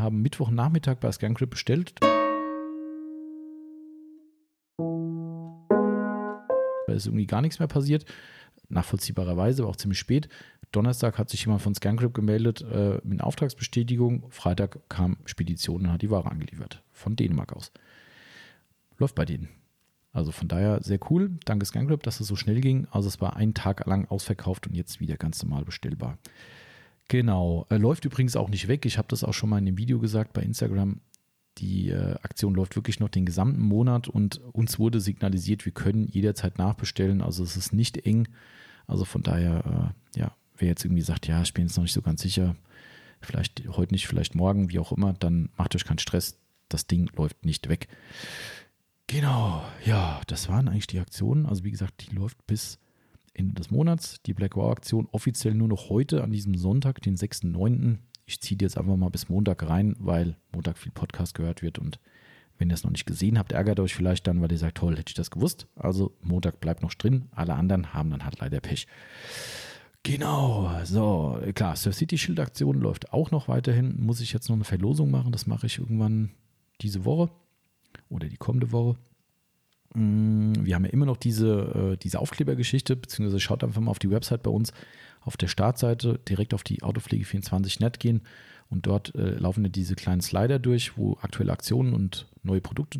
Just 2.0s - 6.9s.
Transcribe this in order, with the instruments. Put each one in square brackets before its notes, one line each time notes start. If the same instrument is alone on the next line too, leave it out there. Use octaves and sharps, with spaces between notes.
[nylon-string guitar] D#4 C#5
[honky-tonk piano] E3
G#3 B3
C5